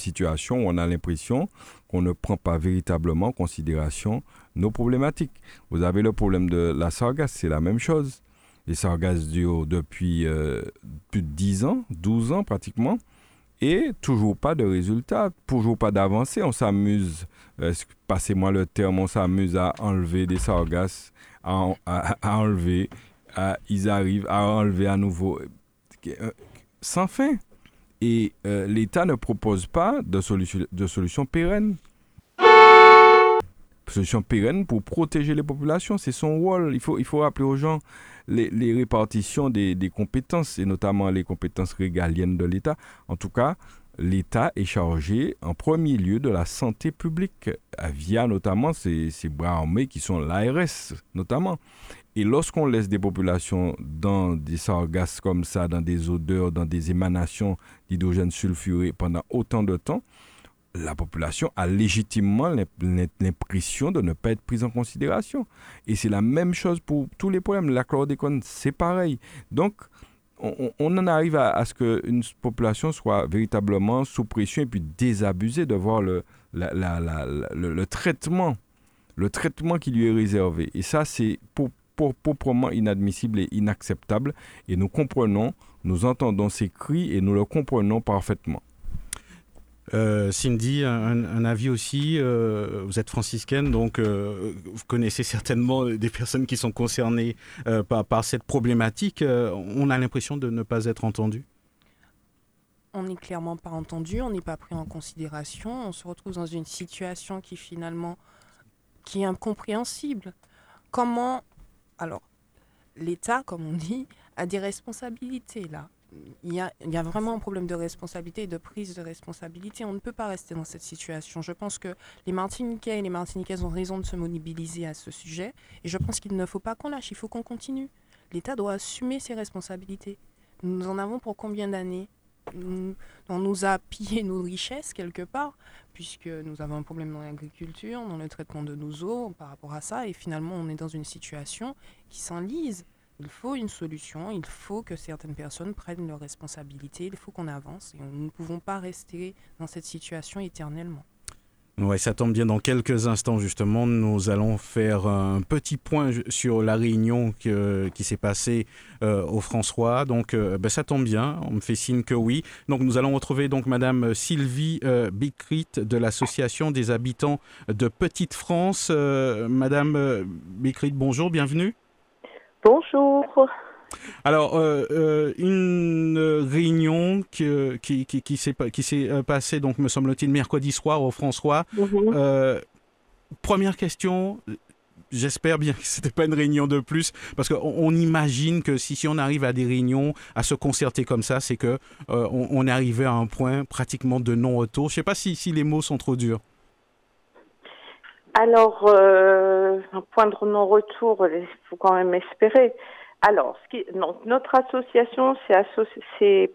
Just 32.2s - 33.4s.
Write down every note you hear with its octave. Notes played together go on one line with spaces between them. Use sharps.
F#4 A4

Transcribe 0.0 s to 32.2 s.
situation où on a l'impression qu'on ne prend pas véritablement en considération nos problématiques. Vous avez le problème de la sargasse, c'est la même chose. Les sargasses durent depuis euh, plus de 10 ans, 12 ans pratiquement et toujours pas de résultat, toujours pas d'avancée. On s'amuse, euh, passez-moi le terme, on s'amuse à enlever des sargasses, à, enlever, ils arrivent à enlever à nouveau, euh, sans fin. Et l'État ne propose pas de solution, de solution pérenne.